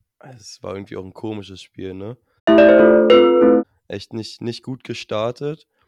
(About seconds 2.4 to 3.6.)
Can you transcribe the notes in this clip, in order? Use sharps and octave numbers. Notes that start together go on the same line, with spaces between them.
A3 E4 G4 E5
D5
C5
A3 D4 F4 A4
C4 F4 A4 B4
A3 C4 E4